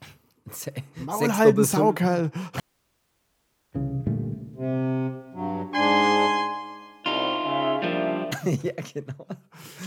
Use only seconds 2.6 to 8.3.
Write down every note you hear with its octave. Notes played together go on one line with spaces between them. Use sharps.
C2 C#3 E3
A#2 D3 G3 A3
C3
G2 F#3
G#2 D4 G#5 C6
C2 D#4 F4
C#3 E5
F3 G3 A#3 D4 E5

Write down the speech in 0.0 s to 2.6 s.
Maul halten, Saukerl.